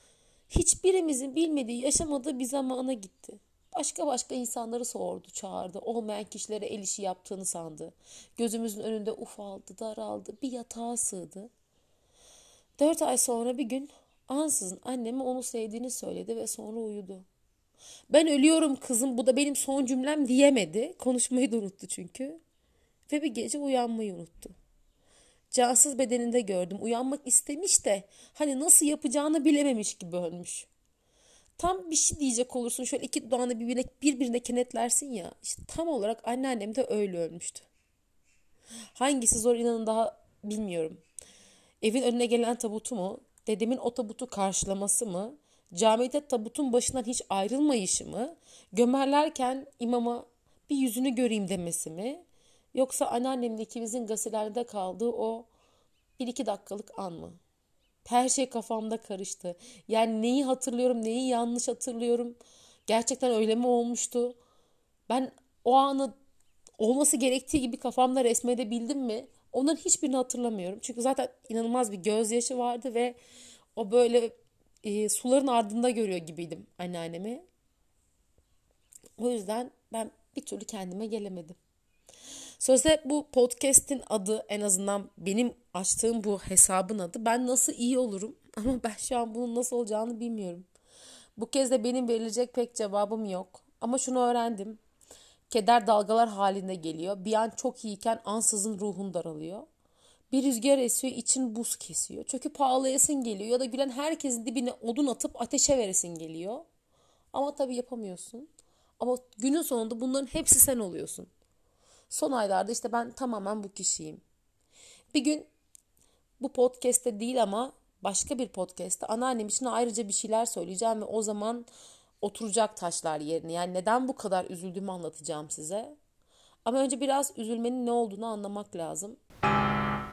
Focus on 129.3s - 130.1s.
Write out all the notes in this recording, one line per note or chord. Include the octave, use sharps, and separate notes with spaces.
G#1 C#2 G4 G#5 E6 D#7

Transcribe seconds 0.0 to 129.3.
Hiçbirimizin bilmediği, yaşamadığı bir zamana gitti. Başka başka insanları sordu, çağırdı. Olmayan kişilere el işi yaptığını sandı. Gözümüzün önünde ufaldı, daraldı, bir yatağa sığdı. Dört ay sonra bir gün ansızın anneme onu sevdiğini söyledi ve sonra uyudu. Ben ölüyorum kızım bu da benim son cümlem diyemedi. Konuşmayı da unuttu çünkü. Ve bir gece uyanmayı unuttu. Cansız bedeninde gördüm. Uyanmak istemiş de hani nasıl yapacağını bilememiş gibi ölmüş. Tam bir şey diyecek olursun şöyle iki dudağını birbirine, birbirine kenetlersin ya. İşte tam olarak anneannem de öyle ölmüştü. Hangisi zor inanın daha bilmiyorum. Evin önüne gelen tabutu mu? Dedemin o tabutu karşılaması mı? Camide tabutun başından hiç ayrılmayışı mı? Gömerlerken imama bir yüzünü göreyim demesi mi? Yoksa anneannemle ikimizin gazetelerde kaldığı o bir iki dakikalık an mı? Her şey kafamda karıştı. Yani neyi hatırlıyorum, neyi yanlış hatırlıyorum. Gerçekten öyle mi olmuştu? Ben o anı olması gerektiği gibi kafamda resmedebildim mi? Onların hiçbirini hatırlamıyorum. Çünkü zaten inanılmaz bir gözyaşı vardı ve o böyle e, suların ardında görüyor gibiydim anneannemi. O yüzden ben bir türlü kendime gelemedim. Sözde bu podcast'in adı en azından benim açtığım bu hesabın adı. Ben nasıl iyi olurum ama ben şu an bunun nasıl olacağını bilmiyorum. Bu kez de benim verilecek pek cevabım yok. Ama şunu öğrendim. Keder dalgalar halinde geliyor. Bir an çok iyiyken ansızın ruhun daralıyor. Bir rüzgar esiyor için buz kesiyor. Çöküp ağlayasın geliyor ya da gülen herkesin dibine odun atıp ateşe veresin geliyor. Ama tabii yapamıyorsun. Ama günün sonunda bunların hepsi sen oluyorsun. Son aylarda işte ben tamamen bu kişiyim. Bir gün bu podcast'te değil ama başka bir podcast'te anneannem için ayrıca bir şeyler söyleyeceğim ve o zaman oturacak taşlar yerine. Yani neden bu kadar üzüldüğümü anlatacağım size. Ama önce biraz üzülmenin ne olduğunu anlamak lazım.